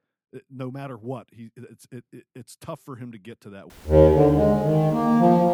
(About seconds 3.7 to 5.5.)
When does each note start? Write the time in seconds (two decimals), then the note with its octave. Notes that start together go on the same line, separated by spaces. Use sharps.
3.86 D#2
4.14 D3
4.36 G#3
4.63 D#3
4.92 A#3
5.20 F3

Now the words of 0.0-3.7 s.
no matter what, he it's it, it, it's tough for him to get to that